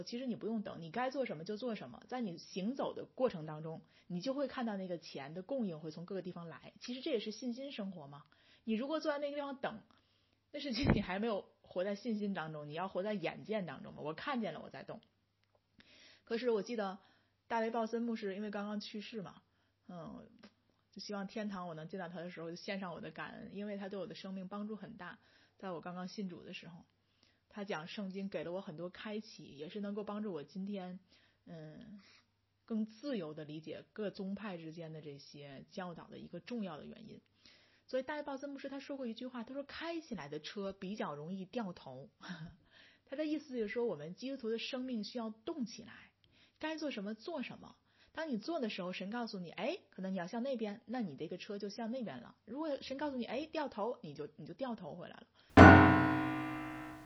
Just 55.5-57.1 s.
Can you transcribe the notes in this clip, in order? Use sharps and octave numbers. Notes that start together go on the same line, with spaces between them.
B1 F#2 C3 G#3 F#6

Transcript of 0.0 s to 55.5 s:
其实你不用等，你该做什么就做什么。在你行走的过程当中，你就会看到那个钱的供应会从各个地方来。其实这也是信心生活嘛。你如果坐在那个地方等，那是你还没有活在信心当中，你要活在眼见当中嘛。我看见了，我在动。可是我记得大卫·鲍森牧师因为刚刚去世嘛，嗯，就希望天堂我能见到他的时候，就献上我的感恩，因为他对我的生命帮助很大。在我刚刚信主的时候，他讲圣经给了我很多开启，也是能够帮助我今天嗯更自由的理解各宗派之间的这些教导的一个重要的原因。所以，大卫·鲍森牧师他说过一句话，他说：“开起来的车比较容易掉头。”他的意思就是说，我们基督徒的生命需要动起来，该做什么做什么。当你做的时候，神告诉你：“哎，可能你要向那边，那你这个车就向那边了。”如果神告诉你：“哎，掉头，你就你就掉头回来了。”